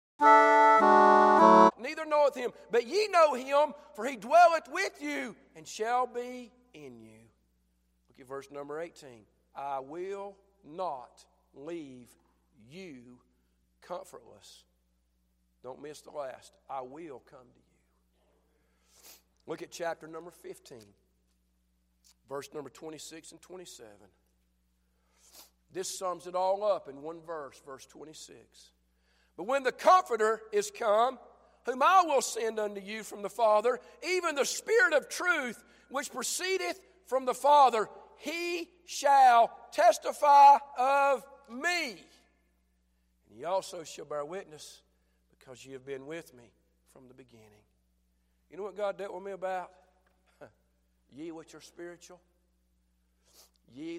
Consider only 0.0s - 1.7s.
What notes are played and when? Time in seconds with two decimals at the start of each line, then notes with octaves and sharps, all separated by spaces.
0.21 D4 A4 E5
0.80 G#3 D4 F#4
1.38 F#3 A3 E4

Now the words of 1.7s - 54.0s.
neither knoweth him. But ye know him, for he dwelleth with you and shall be in you. Look at verse number 18. I will not leave you comfortless. Don't miss the last. I will come to you. Look at chapter number 15. Verse number 26 and 27. This sums it all up in one verse, verse 26. But when the Comforter is come, whom I will send unto you from the Father, even the Spirit of truth, which proceedeth from the Father, he shall testify of me. And ye also shall bear witness, because ye have been with me from the beginning. You know what God dealt with me about? Ye which are spiritual, ye